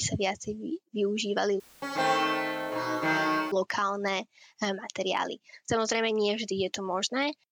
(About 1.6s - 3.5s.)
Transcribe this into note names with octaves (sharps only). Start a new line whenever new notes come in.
C#4
D#3 A3 C4
B2 D#4
D#3 F#3 A3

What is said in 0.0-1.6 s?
sa viacej vy, využívali